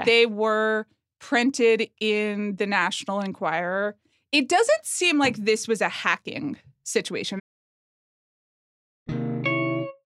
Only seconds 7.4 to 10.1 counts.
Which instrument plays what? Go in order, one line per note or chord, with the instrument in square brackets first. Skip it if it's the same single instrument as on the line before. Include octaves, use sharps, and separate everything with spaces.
[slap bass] C3 D#3 [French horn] A#3
[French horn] E4 [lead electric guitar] C#5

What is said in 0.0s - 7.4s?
they were printed in the National Enquirer. It doesn't seem like this was a hacking situation.